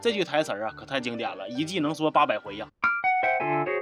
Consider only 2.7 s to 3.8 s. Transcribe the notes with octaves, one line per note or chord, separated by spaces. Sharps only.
D6 F6
F#5
C5 E5 F#5 G5
D3 F4 A4 E5 G#5
F#4 G#4 C5 C#5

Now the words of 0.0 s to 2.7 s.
这句台词啊，可太经典了，一季能说八百回呀。